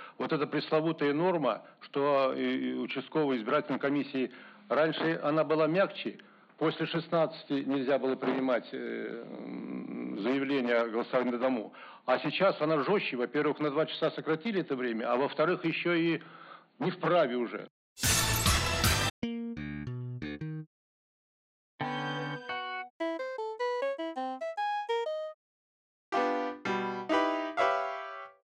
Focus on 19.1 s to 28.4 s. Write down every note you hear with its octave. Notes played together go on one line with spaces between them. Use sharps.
A#3
D2
B2
D2
D#3
D3 B3 C#4 G5 G6
F#4 F#5
E4
C5
A4
B4
C#5
E4
C4
E5
G#5
A#4
D#5
B3 D4 F4 G4
B2 G3
D#4 E4 G4 B4
G4 B4 C#5 E5 F5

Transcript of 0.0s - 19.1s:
Вот эта пресловутая норма, что участковой избирательной комиссии раньше она была мягче, после 16 нельзя было принимать э, заявление о голосовании на дому, а сейчас она жестче, во-первых, на два часа сократили это время, а во-вторых, еще и не вправе уже.